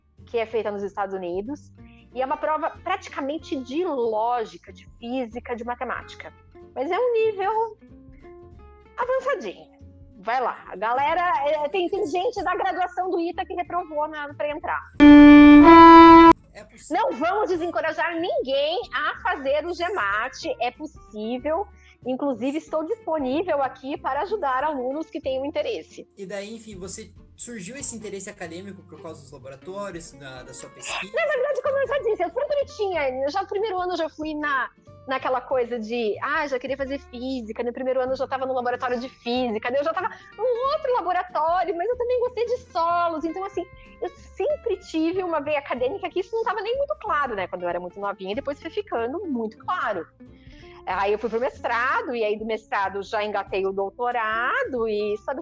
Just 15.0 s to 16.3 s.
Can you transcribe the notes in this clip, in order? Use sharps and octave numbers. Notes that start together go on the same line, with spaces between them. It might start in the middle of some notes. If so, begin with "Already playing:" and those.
Already playing: D4
E4